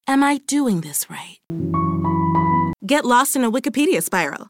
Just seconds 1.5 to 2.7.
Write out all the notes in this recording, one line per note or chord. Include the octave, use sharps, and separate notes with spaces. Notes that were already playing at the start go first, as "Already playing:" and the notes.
Already playing: E3
F#2
C#6
E3 B5
B5
B3